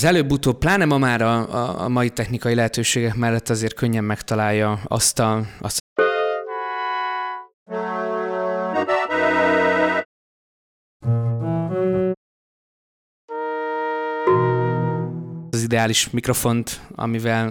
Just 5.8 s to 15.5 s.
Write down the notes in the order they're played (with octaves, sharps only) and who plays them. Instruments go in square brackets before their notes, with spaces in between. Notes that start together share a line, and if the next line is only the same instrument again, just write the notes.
[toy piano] G4 A4 C5 [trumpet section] D#5 F5
[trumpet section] F#4 G#5 B5
[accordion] F#3 A3
G2 A#3 D#4 F#4 A#5
F#4 D5 E5 A5 A#5 E6
F#2 D#4 B4 E5 A#5
[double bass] A#2
E3
F#3
[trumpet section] D#4 A#4
[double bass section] B2 E3 [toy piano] F#4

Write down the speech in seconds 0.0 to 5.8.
előbb-utóbb, pláne ma már a, a, mai technikai lehetőségek mellett azért könnyen megtalálja azt, a, azt